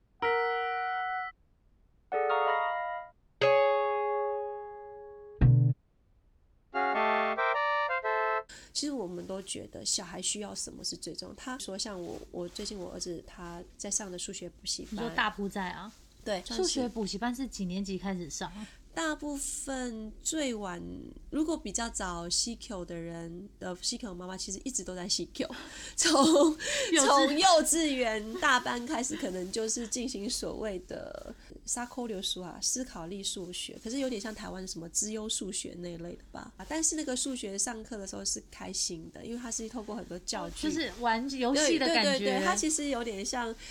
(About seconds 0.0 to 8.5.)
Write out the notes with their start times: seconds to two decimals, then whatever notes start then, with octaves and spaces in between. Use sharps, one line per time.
0.22 A#4 F#5 E6 B6
2.12 G#4 A4 D5 F#5
2.29 F5 A#5 C#6 D#6 F6
2.46 D#5 F5 B5 F6 A#6
3.41 G#4 C#5
5.41 B2 D3
6.74 C#4 F#4 G#4 F5 F6
6.94 A3 G4 D#5 F5 A5 C#6
7.37 A#4 C5 E5 G5 D6
7.54 D5 A#5
7.89 C5 F5
8.04 A4 C5 E5